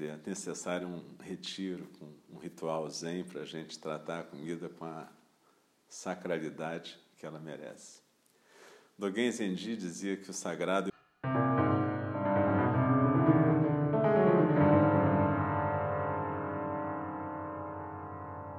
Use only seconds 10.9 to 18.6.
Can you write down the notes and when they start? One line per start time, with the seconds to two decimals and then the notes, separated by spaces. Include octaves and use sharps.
11.24 C3
11.35 A#2
11.58 G#2
12.14 G2
12.25 G2
12.36 G#2
12.47 F#2
12.59 B2
12.74 C3
12.89 C#3
13.04 D3
13.15 E3
13.26 D#3
13.48 D3
13.64 D3
13.93 A3
14.04 G#3
14.16 F#3
14.27 F3
14.38 D#3
14.49 D3
14.56 G2
14.61 G#2
14.72 G#2
14.83 G2
14.95 F#2
15.06 G2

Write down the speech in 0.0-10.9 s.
É necessário um retiro, um, um ritual zen para a gente tratar a comida com a sacralidade que ela merece. Dogen Zenji dizia que o sagrado